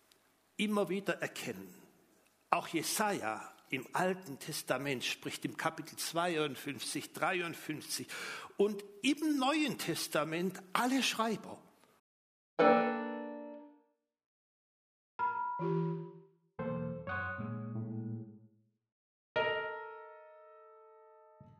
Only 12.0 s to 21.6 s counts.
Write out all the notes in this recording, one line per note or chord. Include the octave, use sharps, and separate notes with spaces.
A#3 D4 A4 B4 G5
A#5 B5 F6
E3 F4 G4
B1 E2 A#3 A4 C5
F#2 C#5 F#5 C6 D#6
A#2 G#3
A2
A4 A#4 D#5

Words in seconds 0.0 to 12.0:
immer wieder erkennen. Auch Jesaja im Alten Testament spricht im Kapitel 52, 53 und im Neuen Testament alle Schreiber.